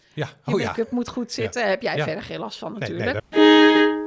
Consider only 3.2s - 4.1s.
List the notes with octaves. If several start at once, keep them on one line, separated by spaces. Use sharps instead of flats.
D#4 G#4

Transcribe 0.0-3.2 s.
Ja, Je oh ja. make-up moet goed zitten. Heb jij Ja. verder geen last van nee, natuurlijk.